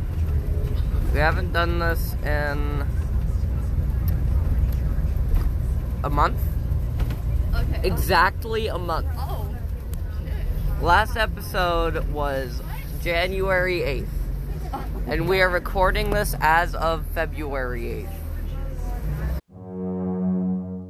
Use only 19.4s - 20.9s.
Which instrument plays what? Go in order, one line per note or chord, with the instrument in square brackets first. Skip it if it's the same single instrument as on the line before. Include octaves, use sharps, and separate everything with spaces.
[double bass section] F#2